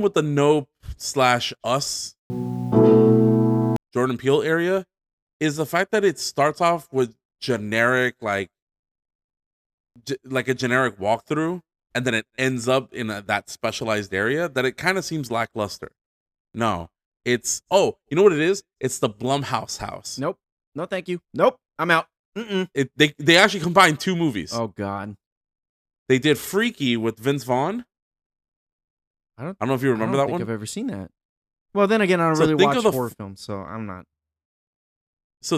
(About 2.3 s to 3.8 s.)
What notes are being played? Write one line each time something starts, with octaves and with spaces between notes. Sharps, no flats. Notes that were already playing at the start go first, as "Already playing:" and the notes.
Already playing: B2 F#3
B2 A3 E4 A4